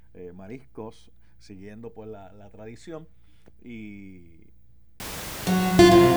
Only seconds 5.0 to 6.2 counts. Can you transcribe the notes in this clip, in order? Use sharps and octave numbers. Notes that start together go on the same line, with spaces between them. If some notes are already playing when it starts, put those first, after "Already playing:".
F#3
F4
C3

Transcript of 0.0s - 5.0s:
eh, mariscos, siguiendo pues la, tradición. Y